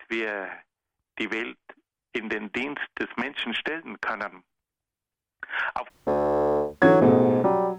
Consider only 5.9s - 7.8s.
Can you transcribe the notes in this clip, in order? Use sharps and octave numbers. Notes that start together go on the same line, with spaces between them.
D2 A3
D3 E3 F#3 G#6
A1 G#2 B2 A4
F#3 G3